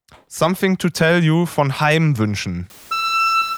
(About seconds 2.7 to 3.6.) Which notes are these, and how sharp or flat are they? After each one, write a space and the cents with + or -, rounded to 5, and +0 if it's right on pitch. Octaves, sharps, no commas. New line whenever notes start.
E6 +20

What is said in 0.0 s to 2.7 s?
Something to Tell You von Heim wünschen.